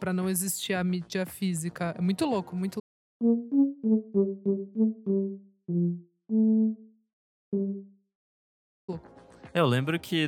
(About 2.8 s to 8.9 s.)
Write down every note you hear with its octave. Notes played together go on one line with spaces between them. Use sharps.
A#3
C#4
A3
G3
G3
A3
G3
F3
A3
G3